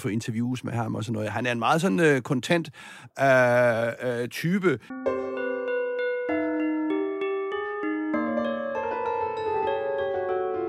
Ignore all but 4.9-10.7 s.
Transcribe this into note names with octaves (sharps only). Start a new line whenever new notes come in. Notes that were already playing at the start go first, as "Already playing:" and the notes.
Already playing: C4
G4 C5
B4
B4
B4
D#4 E5
D#4
G4
G4
G#4
D#4
A#3 D5
C#5
D5
C#5
C5 A5
A#4
B4
A#4 A5
A4
A4 A5
G#4
G4
G#4 C#5
G4 C#5
F#4
F#4 A4
F4